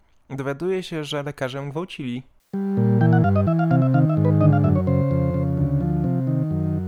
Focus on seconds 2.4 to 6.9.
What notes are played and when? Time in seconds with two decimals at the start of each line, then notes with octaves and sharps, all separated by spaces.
2.54 G3
2.77 A#2
3.01 E3 G5
3.13 F#5
3.24 G2 F5
3.36 D#5
3.47 E3 E5
3.59 F5
3.71 C3 F5
3.82 E5
3.94 D#3 F5
4.10 E5
4.17 G#2
4.25 B4
4.41 D3 D#5
4.53 F5
4.64 F#2 E5
4.76 C#5
4.87 C#3 C5
5.11 F2
5.34 C#3
5.57 D2
5.81 F3
6.04 C3
6.27 D#3
6.51 F#2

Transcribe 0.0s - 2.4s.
dowiaduje się, że lekarze ją gwałcili